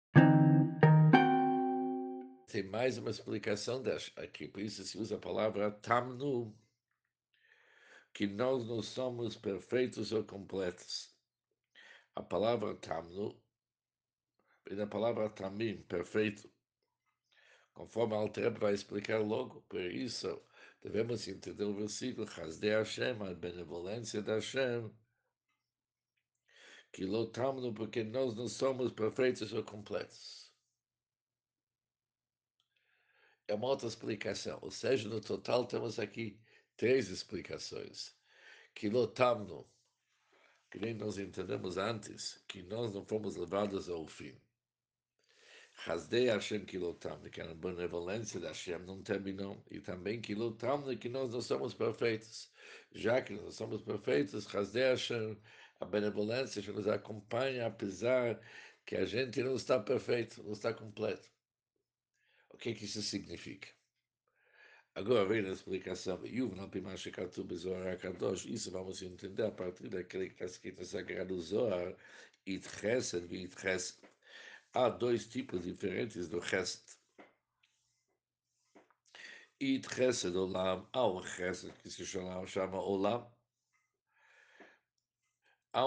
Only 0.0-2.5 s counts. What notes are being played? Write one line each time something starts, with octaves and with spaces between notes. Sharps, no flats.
D3 E3 C4 D#4
D#3 A#4
C4 F#4 F#5 G5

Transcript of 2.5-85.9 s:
tem mais uma explicação aqui, por isso se usa a palavra tamnu, que nós não somos perfeitos ou completos. A palavra tamnu vem da palavra tamim, perfeito. Conforme Altreb vai explicar logo, por isso devemos entender o versículo, Hasde Hashem, a benevolência da Hashem, que lutamos porque nós não somos perfeitos ou completos é uma outra explicação. Ou seja, no total temos aqui três explicações. Que lotamno, que nem nós entendemos antes, que nós não fomos levados ao fim. Hasdei Hashem que lotamno, que a benevolência da Hashem não terminou. E também que lotamno, que nós não somos perfeitos. Já que nós somos perfeitos, Hasdei Hashem, a benevolência que nos acompanha, apesar que a gente não está perfeito, não está completo. O que, que isso significa? Agora vem a explicação. Yuv não pimache katu bezoar kadosh. Isso vamos entender a partir daquele que está escrito Sagrado Zohar. It chesed e it chesed. Há dois tipos diferentes do chesed. It chesed olam. Há um chesed que se chama, chama olam. Há